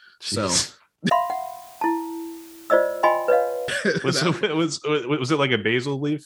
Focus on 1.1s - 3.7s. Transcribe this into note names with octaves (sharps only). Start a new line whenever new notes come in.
E5 F5 B5 C6
F#5
E4 A5
F4 C5 D5 D#5 E6
F4 D#5 G5 G#5 B5 C6
B4 C#5 D#5 F5